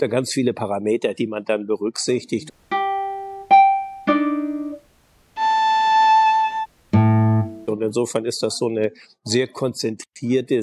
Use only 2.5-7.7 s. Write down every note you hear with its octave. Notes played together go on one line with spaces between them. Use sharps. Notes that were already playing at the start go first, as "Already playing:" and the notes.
G4
G5
D4 D#4 D5
A5
A2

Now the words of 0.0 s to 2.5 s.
da ganz viele Parameter, die man dann berücksichtigt.